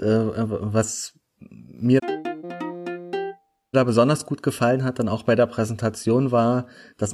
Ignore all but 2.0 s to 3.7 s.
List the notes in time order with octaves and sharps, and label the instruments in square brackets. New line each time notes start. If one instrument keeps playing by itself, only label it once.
[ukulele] F4
[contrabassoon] D#3 [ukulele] G4
[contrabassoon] D#3 [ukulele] F4
[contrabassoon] F3
[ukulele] F4
D#4
F4
G4